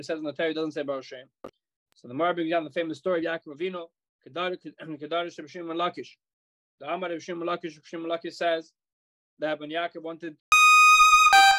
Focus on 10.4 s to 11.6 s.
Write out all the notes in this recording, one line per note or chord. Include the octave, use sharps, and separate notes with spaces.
D#6
G5